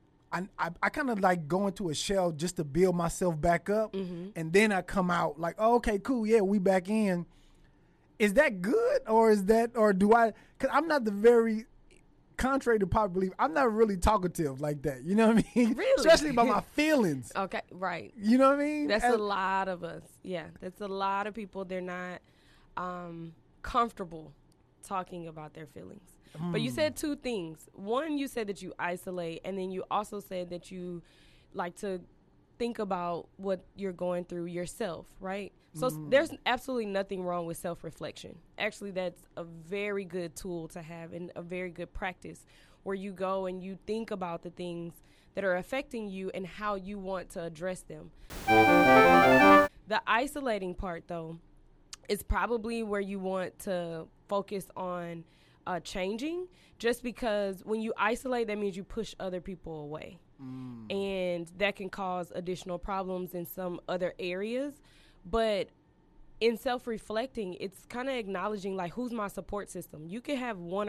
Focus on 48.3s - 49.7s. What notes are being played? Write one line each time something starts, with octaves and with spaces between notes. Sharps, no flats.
A2 G5
F3 D4
C3 G4
A4
F3 C4 C5
D5
C3 F5
A5
G3 D4 G5
D5